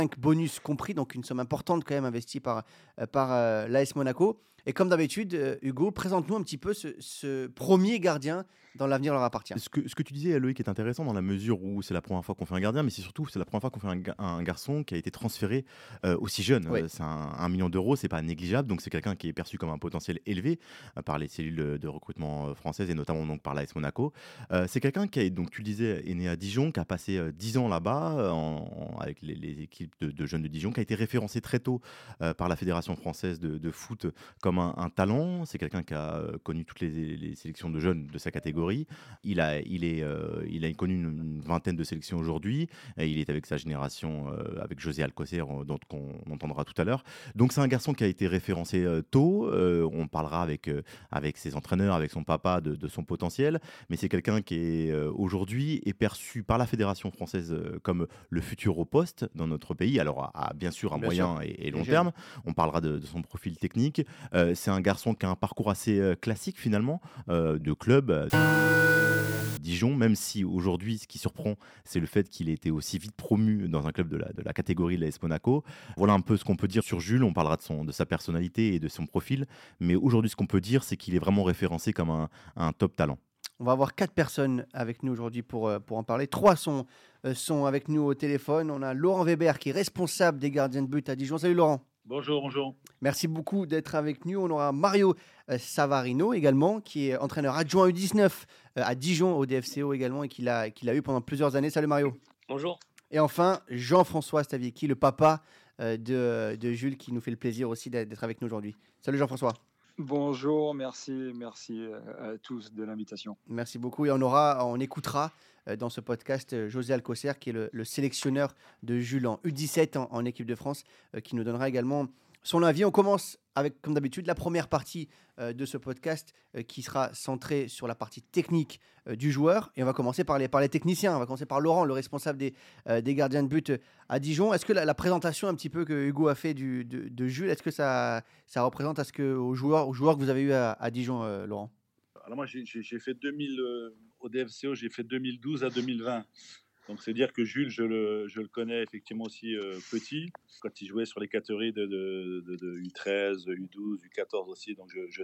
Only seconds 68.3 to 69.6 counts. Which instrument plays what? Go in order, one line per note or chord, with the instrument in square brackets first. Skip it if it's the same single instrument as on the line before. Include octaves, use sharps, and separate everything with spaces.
[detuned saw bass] A2 [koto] D#3 [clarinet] B4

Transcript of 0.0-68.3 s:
bonus compris, donc une somme importante quand même investie par l'AS Monaco. Et comme d'habitude, euh, Hugo, présente-nous un petit peu ce, premier gardien dans l'avenir leur appartient. Ce que, ce que tu disais, Loïc, est intéressant dans la mesure où c'est la première fois qu'on fait un gardien, mais c'est surtout c'est la première fois qu'on fait un, garçon qui a été transféré euh, aussi jeune. c'est un, million d'euros, c'est pas négligeable, donc c'est quelqu'un qui est perçu comme un potentiel élevé euh, par les cellules de recrutement françaises et notamment donc par l'AS Monaco. c'est quelqu'un qui est, donc tu le disais, est né à Dijon, qui a passé 10 ans là-bas avec les, équipes de, jeunes de Dijon, qui a été référencé très tôt par la Fédération française de, de foot comme un, talent. C'est quelqu'un qui a euh, connu toutes les, sélections de jeunes de sa catégorie. Il a, il est, euh, il a connu une, vingtaine de sélections aujourd'hui. Il est avec sa génération, euh, avec José Alcocer, dont on entendra tout à l'heure. Donc c'est un garçon qui a été référencé tôt. on parlera avec, avec ses entraîneurs, avec son papa de, son potentiel. Mais c'est quelqu'un qui est aujourd'hui est perçu par la fédération française comme le futur au poste dans notre pays. Alors à, bien sûr à moyen et, long terme. On parlera de, son profil technique. Euh, c'est un garçon qui a un parcours assez euh, classique finalement, euh, de club